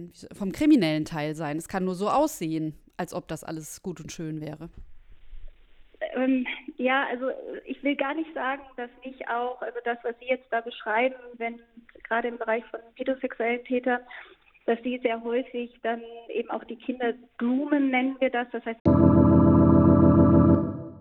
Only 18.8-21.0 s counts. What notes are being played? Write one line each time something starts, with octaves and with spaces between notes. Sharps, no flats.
F2 G#2 C3 E3 D4 E4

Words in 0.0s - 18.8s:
vom kriminellen Teil sein. Es kann nur so aussehen als ob das alles gut und schön wäre. Ähm, ja, also ich will gar nicht sagen, dass nicht auch, also das, was Sie jetzt da beschreiben, wenn gerade im Bereich von pädosexuellen Tätern, dass die sehr häufig dann eben auch die Kinder groomen, nennen wir das, das heißt